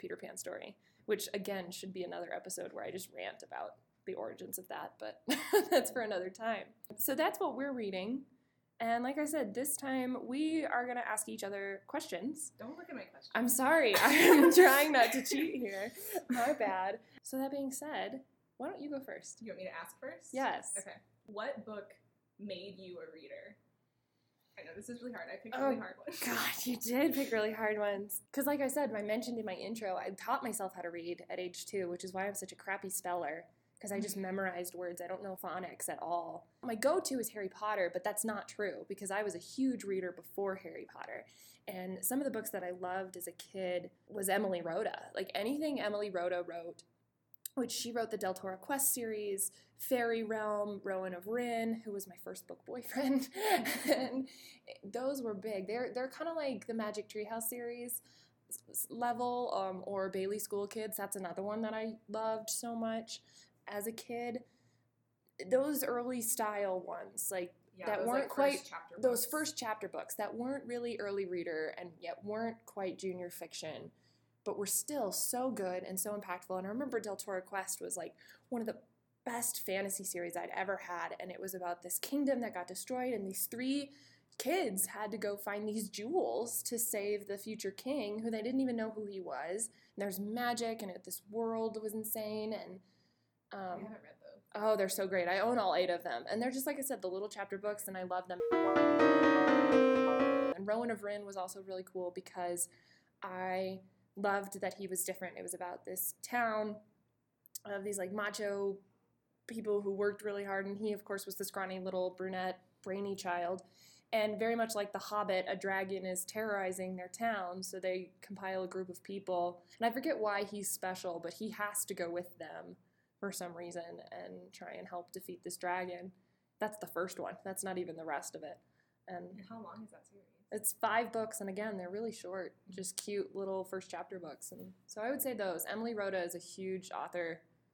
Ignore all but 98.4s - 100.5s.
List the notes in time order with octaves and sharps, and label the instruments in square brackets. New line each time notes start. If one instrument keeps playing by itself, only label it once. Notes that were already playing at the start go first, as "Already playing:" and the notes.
Already playing: [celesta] A#4
[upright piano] E4 F#4
[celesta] D5 F#5 A#5 D6
[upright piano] D4 E4
[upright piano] C#4 D#4 [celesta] A#4
[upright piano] C#4 D#4
[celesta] D5 F#5 A#5 D6
[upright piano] C4 D4
[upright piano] C4 [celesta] A#4
[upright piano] C4
[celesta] D5 F#5 A#5 D6
[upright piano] C#4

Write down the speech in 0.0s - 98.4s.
Peter Pan story, which, again, should be another episode where I just rant about the origins of that. But that's for another time. So that's what we're reading. And like I said, this time we are going to ask each other questions. Don't look at my question. I'm sorry. I'm trying not to cheat here. My bad. So that being said, why don't you go first? You want me to ask first? Yes. Okay. What book made you a reader? I know this is really hard. I picked Oh, really hard ones. God, you did pick really hard ones. Because, like I said, I mentioned in my intro, I taught myself how to read at age two, which is why I'm such a crappy speller. Because I just mm-hmm. memorized words. I don't know phonics at all. My go to is Harry Potter, but that's not true because I was a huge reader before Harry Potter. And some of the books that I loved as a kid was Emily Rodda. Like anything Emily Rodda wrote, which she wrote the Deltora Quest series, Fairy Realm, Rowan of Rin, who was my first book boyfriend. and those were big. They're they're kind of like the Magic Treehouse series level, um, or Bailey School Kids. That's another one that I loved so much as a kid. Those early style ones, like Yeah, that weren't like, quite- those books. first chapter books that weren't really early reader and yet weren't quite junior fiction, but were still so good and so impactful. And I remember Deltora Quest was like one of the best fantasy series I'd ever had, and it was about this kingdom that got destroyed, and these three kids had to go find these jewels to save the future king, who they didn't even know who he was. And there's magic, and it, this world was insane, and I um, haven't read those. Oh, they're so great. I own all eight of them. And they're just, like I said, the little chapter books, and I love them.